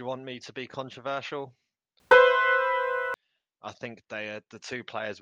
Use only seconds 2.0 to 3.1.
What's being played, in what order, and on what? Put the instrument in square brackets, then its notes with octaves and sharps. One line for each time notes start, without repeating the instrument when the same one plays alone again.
[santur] B4 C5 E5 C6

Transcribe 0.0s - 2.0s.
want me to be controversial?